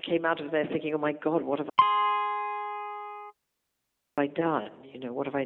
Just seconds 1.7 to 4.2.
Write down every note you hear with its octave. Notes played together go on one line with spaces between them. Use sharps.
G#4 C6